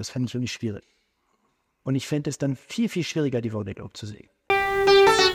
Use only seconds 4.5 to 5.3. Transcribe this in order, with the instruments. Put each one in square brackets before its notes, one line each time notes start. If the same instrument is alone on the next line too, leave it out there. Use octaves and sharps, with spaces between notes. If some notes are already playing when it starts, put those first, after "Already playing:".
Already playing: [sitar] G4
G4
A4
F#4